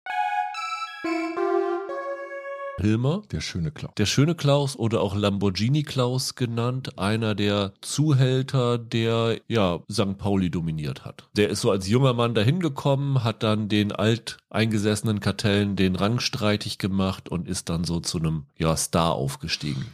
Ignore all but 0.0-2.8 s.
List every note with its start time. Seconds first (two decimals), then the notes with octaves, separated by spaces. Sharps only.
0.06 F#5 G#5
0.54 E6 D7
0.87 G#6
1.04 E4 F4 C#7 D7 E7
1.37 F4 G4
1.89 C#5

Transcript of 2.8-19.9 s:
Hilmer. Der schöne Klaus. Der schöne Klaus oder auch Lamborghini Klaus genannt. Einer der Zuhälter, der ja St. Pauli dominiert hat. Der ist so als junger Mann dahin gekommen, hat dann den alteingesessenen Kartellen den Rang streitig gemacht und ist dann so zu einem ja, Star aufgestiegen.